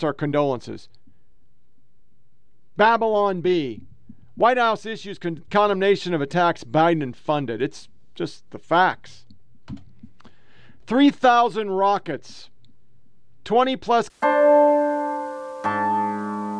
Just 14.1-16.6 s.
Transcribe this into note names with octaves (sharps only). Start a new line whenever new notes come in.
D4 C5 A5
G#2 A5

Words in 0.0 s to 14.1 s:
our condolences. Babylon Bee. White House issues con- condemnation of attacks Biden funded. It's just the facts. 3,000 rockets 20 plus